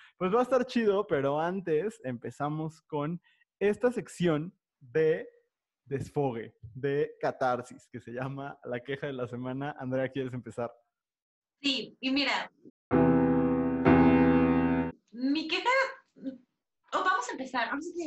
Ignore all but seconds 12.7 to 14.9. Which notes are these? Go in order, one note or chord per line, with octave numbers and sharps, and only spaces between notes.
E2 C3 E3
E2 C3 E3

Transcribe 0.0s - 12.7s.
pues va a estar chido, pero antes empezamos con esta sección de desfogue, de catarsis, que se llama La queja de la semana. Andrea, ¿quieres empezar? Sí, y mira,